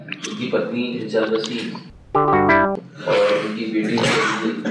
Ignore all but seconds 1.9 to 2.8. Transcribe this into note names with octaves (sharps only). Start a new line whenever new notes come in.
D3 G4
G4
G2 F#4
G3 E4